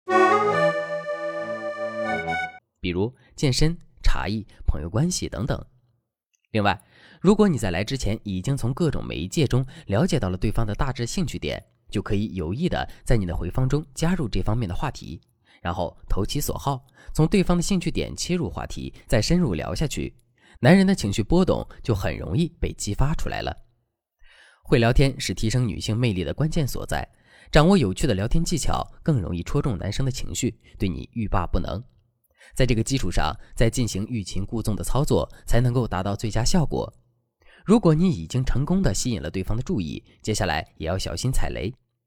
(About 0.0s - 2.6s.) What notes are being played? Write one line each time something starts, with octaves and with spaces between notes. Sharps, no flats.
A2 F#4
G#4
E3
D5
E3
E3
A2
A2
E2 F#5
F#5